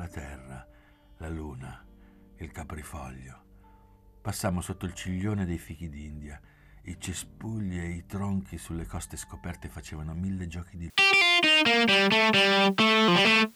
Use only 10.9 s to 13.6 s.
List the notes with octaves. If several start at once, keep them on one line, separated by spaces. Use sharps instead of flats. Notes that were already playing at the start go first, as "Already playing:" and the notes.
G4
G4
F4
D#4
A#3
G3
A3
G3
A3
F3
G3
A3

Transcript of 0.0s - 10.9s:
la terra, la luna, il caprifoglio. Passammo sotto il ciglione dei fichi d'India i cespugli e i tronchi sulle coste scoperte facevano mille giochi di